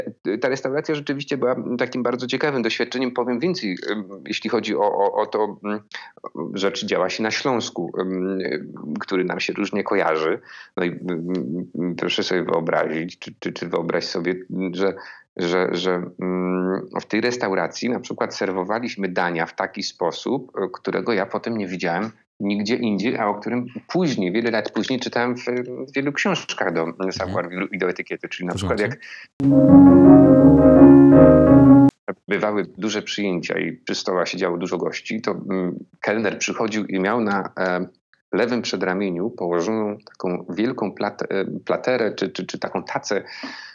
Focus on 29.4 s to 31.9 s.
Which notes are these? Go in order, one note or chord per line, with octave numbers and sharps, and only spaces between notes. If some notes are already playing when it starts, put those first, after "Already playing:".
Already playing: C#3
C4 D#4
F#2 C#4
C#4 F4
C#3 D#4 F#4
C4 D#4
D#2 C#4
C4 D#4
C#3 C#4 F4
D#2 C4 D#4
C3 C#4
C#4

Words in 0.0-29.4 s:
ta restauracja rzeczywiście była takim bardzo ciekawym doświadczeniem. Powiem więcej, jeśli chodzi o, o, o to, rzecz działa się na Śląsku, który nam się różnie kojarzy. No i proszę sobie wyobrazić, czy, czy, czy wyobraź sobie, że że, że w tej restauracji na przykład serwowaliśmy dania w taki sposób, którego ja potem nie widziałem nigdzie indziej, a o którym później, wiele lat później czytałem w, w wielu książkach do savoir vivre i do etykiety, czyli na przykład jak